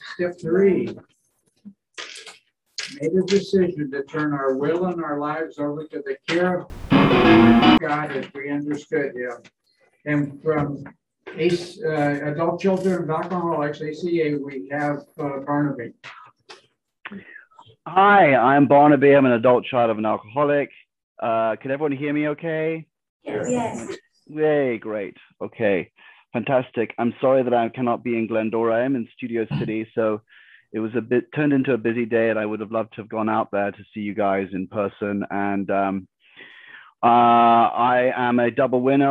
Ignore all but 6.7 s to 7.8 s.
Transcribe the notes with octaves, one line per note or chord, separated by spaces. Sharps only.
D#3 G3 A3 C4 C#4
F4 F#4 B4
A2 A3 E4 B4 F5 G#5
A#3 F4
B3 D4 D#4 F#5 G5